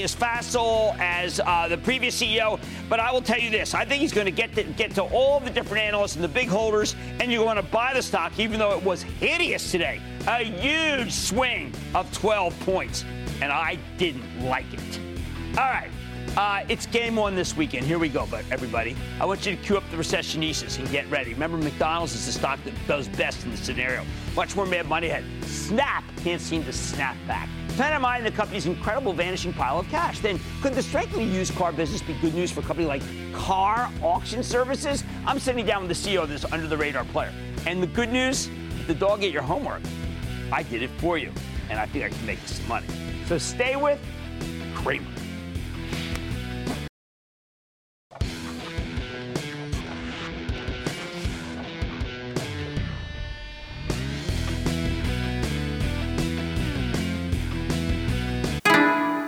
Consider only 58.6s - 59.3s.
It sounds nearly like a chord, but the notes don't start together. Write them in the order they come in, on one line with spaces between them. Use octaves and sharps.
G#4 E4 D4